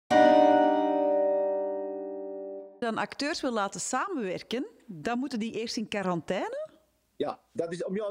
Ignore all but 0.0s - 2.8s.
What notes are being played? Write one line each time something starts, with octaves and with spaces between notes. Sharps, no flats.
G3 D4 D#4 F#5